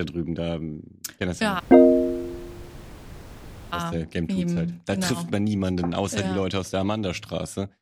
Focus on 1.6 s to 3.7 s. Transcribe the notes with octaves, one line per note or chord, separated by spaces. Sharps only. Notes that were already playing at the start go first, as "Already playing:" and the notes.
C4 F4 A#4 D#5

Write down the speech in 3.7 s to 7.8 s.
Ja, aus der Game 2 Zeit. Da genau. trifft man niemanden außer Ja. die Leute aus der Amandastraße.